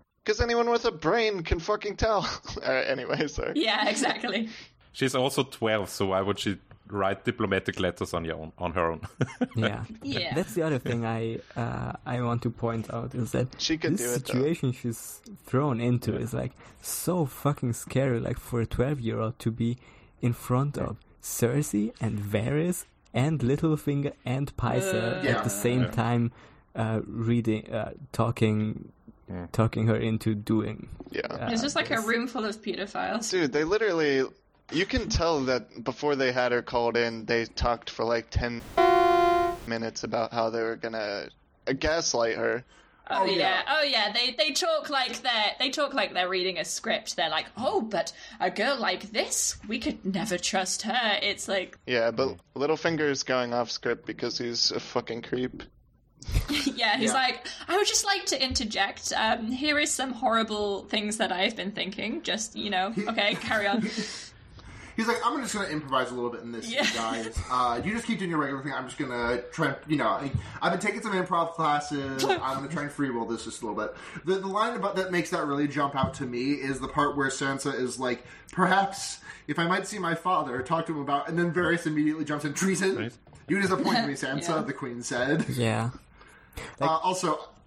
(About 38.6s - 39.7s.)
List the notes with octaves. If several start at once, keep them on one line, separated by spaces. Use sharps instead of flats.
F4 F#4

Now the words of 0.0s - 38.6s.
because anyone with a brain can fucking tell. uh, anyway, sorry. Yeah, exactly. She's also 12, so why would she write diplomatic letters on, your own, on her own? yeah. Yeah. That's the other thing I uh, I want to point out is that She could this do it, though. situation she's thrown into is like so fucking scary. Like for a twelve year old to be in front of Cersei and Varys and Littlefinger and Pycelle Uh, at Yeah. the same Yeah. time, uh, reading, uh, talking, Yeah. talking her into doing. Yeah. uh, It's just like a room full of pedophiles. Dude, they literally. You can tell that before they had her called in, they talked for like 10